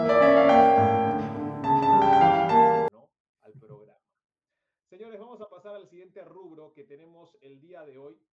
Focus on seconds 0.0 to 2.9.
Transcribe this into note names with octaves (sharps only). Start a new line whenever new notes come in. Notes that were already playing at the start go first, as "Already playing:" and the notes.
Already playing: E3 A#3 E5
D5
C#4 E5
F5
A#3 G5
A2
D3
D3
C#3 A5
A5
G3
G5
G5
E3 F5
A#3 A5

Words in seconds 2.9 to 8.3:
¿no? Al programa. Señores, vamos a pasar al siguiente rubro que tenemos el día de hoy.